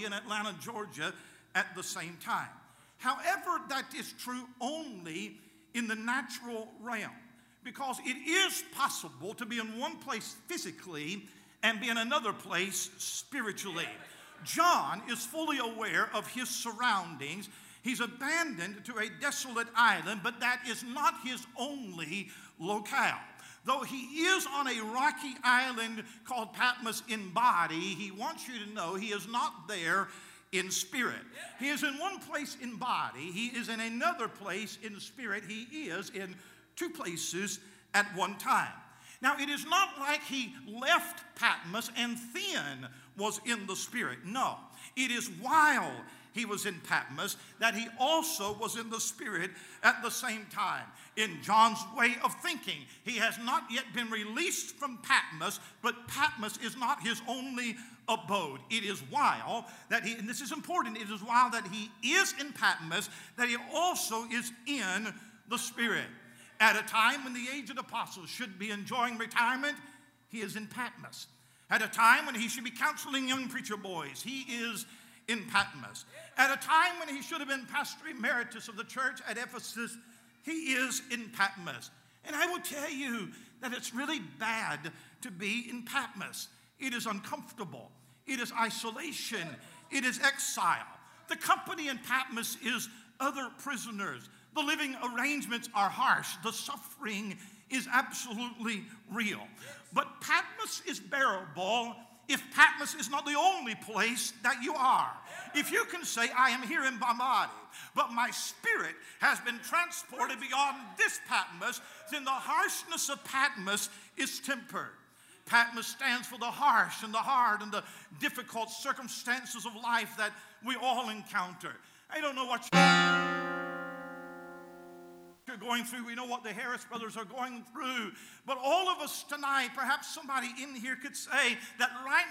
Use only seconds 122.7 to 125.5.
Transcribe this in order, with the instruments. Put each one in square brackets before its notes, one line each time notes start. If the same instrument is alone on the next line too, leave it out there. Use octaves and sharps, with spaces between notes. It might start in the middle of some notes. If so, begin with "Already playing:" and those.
[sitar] F3 C4 C#4